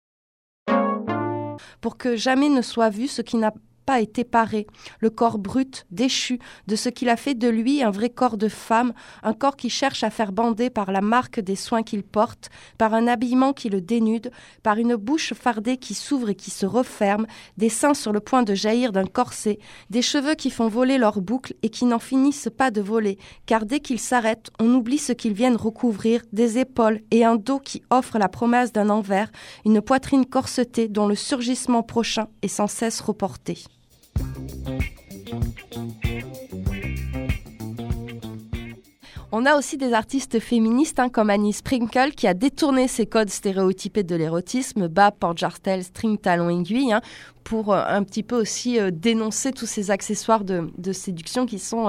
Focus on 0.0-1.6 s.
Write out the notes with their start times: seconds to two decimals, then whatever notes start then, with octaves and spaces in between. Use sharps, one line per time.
0.68 G#3 A#3 C4 C#5
1.08 A2 D4 F4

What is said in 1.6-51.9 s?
pour que jamais ne soit vu ce qui n'a pas été paré, le corps brut, déchu, de ce qu'il a fait de lui un vrai corps de femme, un corps qui cherche à faire bander par la marque des soins qu'il porte, par un habillement qui le dénude, par une bouche fardée qui s'ouvre et qui se referme, des seins sur le point de jaillir d'un corset, des cheveux qui font voler leurs boucles et qui n'en finissent pas de voler, car dès qu'ils s'arrêtent, on oublie ce qu'ils viennent recouvrir, des épaules et un dos qui offre la promesse d'un envers, une poitrine corsetée dont le surgissement prochain est sans cesse reporté. On a aussi des artistes féministes hein, comme Annie Sprinkle qui a détourné ces codes stéréotypés de l'érotisme, bas, porte-jartel, string, talon, aiguille, hein, pour euh, un petit peu aussi euh, dénoncer tous ces accessoires de, séduction qui sont